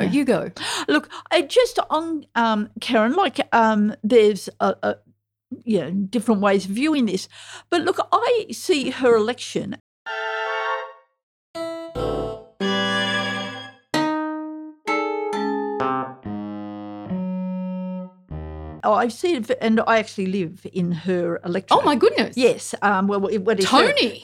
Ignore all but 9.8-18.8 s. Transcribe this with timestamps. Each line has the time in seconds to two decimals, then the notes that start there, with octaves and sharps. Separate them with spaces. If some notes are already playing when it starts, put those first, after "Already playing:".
10.06 A4 E5 G5 A5 F6
10.46 C5 A#5 C#6
11.55 E4
11.95 A1 D2 A3 C4 B4
12.61 A2 G3 C4 B4 D5 G#6
13.94 D#4
14.87 D#4 G#4 A4 D5 G#5
15.33 G#3 C#4 A5
15.80 C3
16.25 G#2
17.10 F#3
18.31 D#2